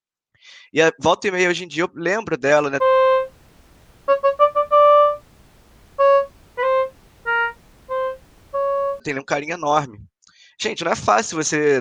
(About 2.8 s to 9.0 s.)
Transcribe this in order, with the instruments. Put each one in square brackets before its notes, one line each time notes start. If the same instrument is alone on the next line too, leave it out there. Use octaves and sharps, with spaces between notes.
[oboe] C5
C#5
C#5
D5
D5
D5
C#5
B4
C5
A#4
C5
C#5